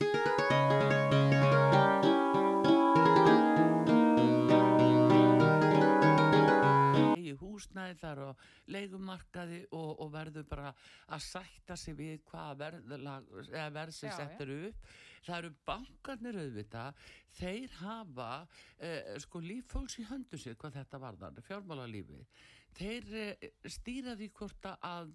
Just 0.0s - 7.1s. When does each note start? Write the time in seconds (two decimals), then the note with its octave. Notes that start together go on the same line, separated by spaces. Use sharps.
0.01 G#4
0.14 A#4
0.26 B4
0.38 C#5
0.50 C#3 D#5
0.70 G#4
0.80 G#3 C#4
0.90 C#5
1.11 C#3 D#5
1.32 C#5
1.42 G#3 C#4
1.52 A#4
1.72 G3 G4
2.03 C#4 E4 G4
2.34 G3
2.64 C#4 E4
2.95 E3 A#4
3.05 G#4
3.16 G4
3.25 A#3 D#4 G#4
3.56 E3
3.87 A#3 D#4
4.17 B2
4.49 G3 B3 D#4
4.79 B2
5.10 G3 B3 D#4
5.40 D#3 A#4
5.61 G#4
5.71 G3 C#4
5.81 B4
6.02 D#3 C#5
6.18 A#4
6.32 G3 C#4 G#4
6.48 B4
6.63 C#3
6.94 G#3 B3 D#4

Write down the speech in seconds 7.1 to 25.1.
eigi húsnæði þar og leigumarkaði og, og verður bara að sætta sig við hvað eða verð sem settur upp. Það eru bankarnir auðvitað. Þeir hafa eh, sko líf fólks í höndu sér hvað þetta varðar, fjármálalífi þeir eh, stýra því hvort að